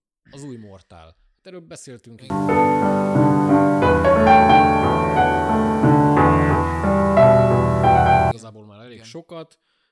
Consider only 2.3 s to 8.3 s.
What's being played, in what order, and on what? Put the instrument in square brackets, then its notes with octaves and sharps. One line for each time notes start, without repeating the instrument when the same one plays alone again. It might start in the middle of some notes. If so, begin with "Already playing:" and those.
Already playing: [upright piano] G2 D3 G3
B3 A4
G3
D3
G2
E2 B4
C#5
A3
G5
D3 G5
E2
E2 F#5
A3
D3
E2
E2
G3
B2 E5
E2
E2 G5
F#5
G5